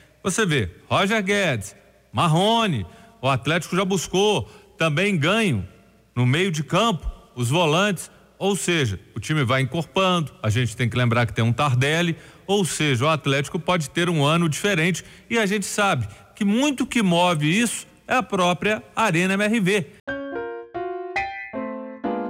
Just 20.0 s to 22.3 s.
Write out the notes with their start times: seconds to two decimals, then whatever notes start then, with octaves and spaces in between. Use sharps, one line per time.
20.07 C#4 G6
20.32 F4 A#4
20.74 F4 F#4
21.16 G5 A6 B6 C7 D7 D#7
21.53 A3 C4
22.04 G#3 A#3 B3 D4 F4